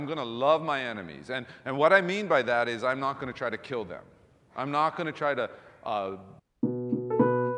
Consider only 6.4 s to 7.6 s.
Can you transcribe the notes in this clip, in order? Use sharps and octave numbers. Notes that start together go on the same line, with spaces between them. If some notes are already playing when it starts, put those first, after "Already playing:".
B2
B2
A4
B2 B4